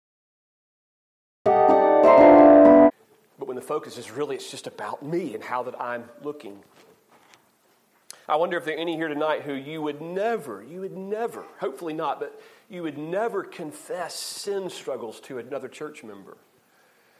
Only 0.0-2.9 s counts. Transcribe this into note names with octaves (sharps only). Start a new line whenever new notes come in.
G4 A4 D#5 F#5
D#4 D5 F#5
C5 E5 A#5 C6
D4 F4 B4
E5
B3 B5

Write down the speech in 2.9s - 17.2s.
But when the focus is really, it's just about me and how that I'm looking. I wonder if there are any here tonight who you would never, you would never, hopefully not, but you would never confess sin struggles to another church member